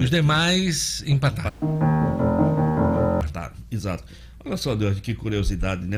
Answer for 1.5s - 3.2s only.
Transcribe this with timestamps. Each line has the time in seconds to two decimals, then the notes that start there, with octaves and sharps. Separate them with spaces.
1.62 D#3
1.81 D#2
2.00 F1
2.19 F1
2.39 D#3
2.57 D#2
2.77 F1
2.95 F1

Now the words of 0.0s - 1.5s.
Os demais empataram.